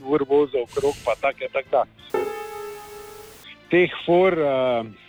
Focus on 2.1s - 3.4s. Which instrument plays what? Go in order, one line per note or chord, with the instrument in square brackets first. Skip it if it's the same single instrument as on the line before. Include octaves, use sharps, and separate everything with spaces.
[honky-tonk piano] G#4 A4